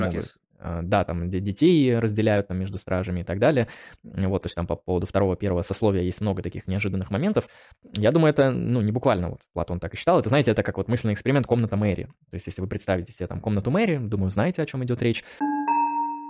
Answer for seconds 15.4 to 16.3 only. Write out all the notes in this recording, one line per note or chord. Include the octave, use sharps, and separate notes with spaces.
D4
A#5